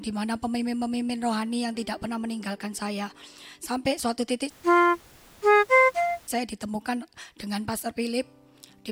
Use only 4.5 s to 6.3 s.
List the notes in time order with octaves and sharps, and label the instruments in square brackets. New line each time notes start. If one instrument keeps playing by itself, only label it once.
[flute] F4
G#4
C5
F5